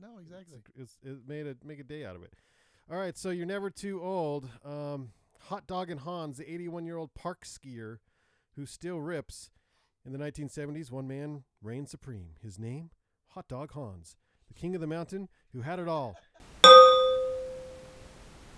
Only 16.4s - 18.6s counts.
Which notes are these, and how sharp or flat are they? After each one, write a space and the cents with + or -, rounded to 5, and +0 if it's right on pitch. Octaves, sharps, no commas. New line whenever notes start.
C5 -25 D#6 -5